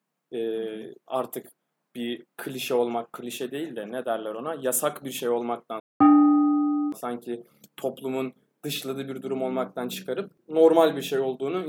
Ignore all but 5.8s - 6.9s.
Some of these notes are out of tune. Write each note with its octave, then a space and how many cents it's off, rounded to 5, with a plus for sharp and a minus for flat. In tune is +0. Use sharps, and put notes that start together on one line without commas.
D4 +0 G5 +0 D#6 +0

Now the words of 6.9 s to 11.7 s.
sanki toplumun dışladığı bir durum olmaktan çıkarıp normal bir şey olduğunu